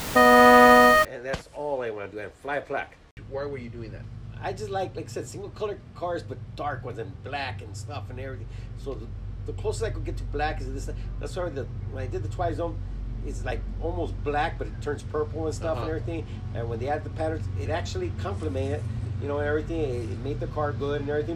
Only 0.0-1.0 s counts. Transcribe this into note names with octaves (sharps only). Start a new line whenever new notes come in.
B3 D#5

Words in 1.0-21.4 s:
and that's all I want to do. And fly plaque. Why were you doing that? I just like, like I said, single color cars, but dark ones and black and stuff and everything. So the, the closest I could get to black is this. That's why the when I did the Twilight Zone, it's like almost black, but it turns purple and stuff and Uh-huh. everything. And when they added the patterns, it actually complemented, you know, and everything. It, it made the car good and everything.